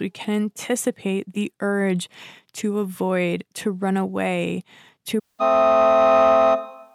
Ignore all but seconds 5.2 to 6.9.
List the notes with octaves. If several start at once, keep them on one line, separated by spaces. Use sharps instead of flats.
A3 C4 D#6